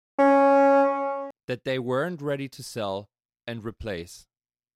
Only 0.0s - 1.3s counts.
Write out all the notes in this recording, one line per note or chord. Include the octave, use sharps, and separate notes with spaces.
C#4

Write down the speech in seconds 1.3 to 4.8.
that they weren't ready to sell and replace.